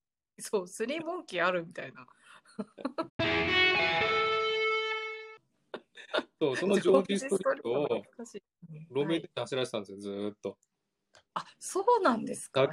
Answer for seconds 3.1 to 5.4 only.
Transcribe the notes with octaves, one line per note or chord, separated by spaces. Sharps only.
E4 G#4
F#4
E5 G#5
A4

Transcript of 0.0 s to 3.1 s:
そう、スリーモンキーあるみたいな。